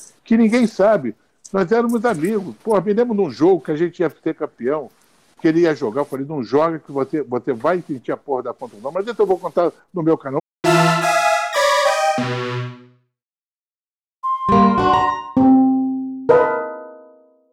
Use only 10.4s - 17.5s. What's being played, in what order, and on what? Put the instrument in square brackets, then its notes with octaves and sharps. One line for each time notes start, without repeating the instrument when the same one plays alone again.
[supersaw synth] E3 F4 E5 A5 E6 F6
E5 F5 G#5 D#6
C#5 D5 B5 D6 G#6 A#6
D#5 G5
B2
[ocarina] C6
[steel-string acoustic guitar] G3 A#3
D4 F#4
A#5
[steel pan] C4
A#4 B4 D#5 A5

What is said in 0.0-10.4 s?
que ninguém sabe. Nós éramos amigos. Pô, me lembro num jogo que a gente ia ser campeão, que ele ia jogar. Eu falei, não joga que você, você vai sentir a porra da contusão. Mas isso eu vou contar no meu canal.